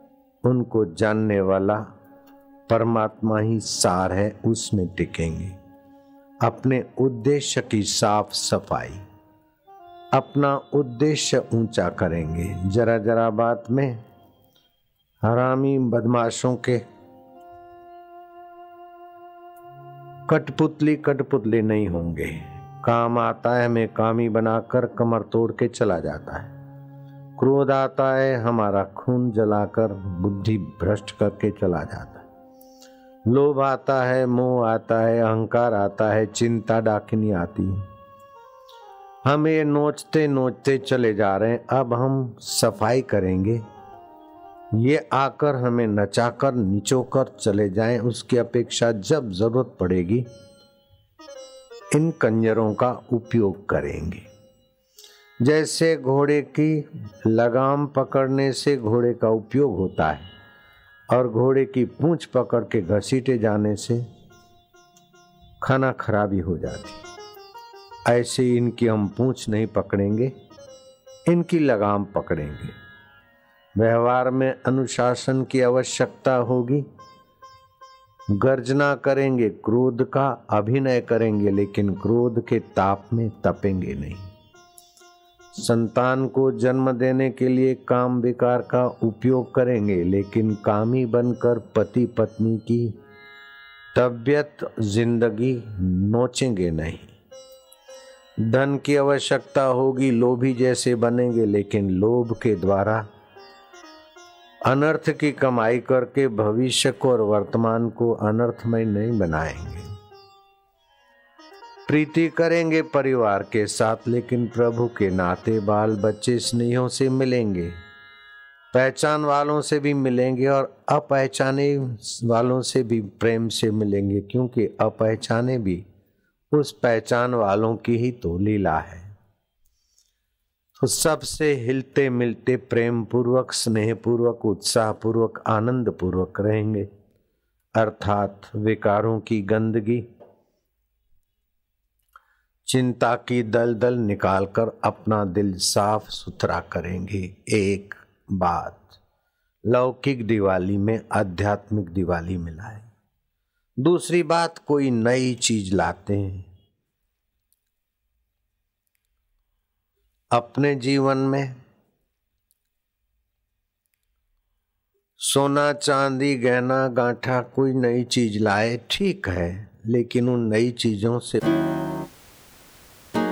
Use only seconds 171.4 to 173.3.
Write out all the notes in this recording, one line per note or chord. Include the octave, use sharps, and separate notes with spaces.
D#2 D#3 F#3 C#4 E4
F#3 A#3 D#4 G#4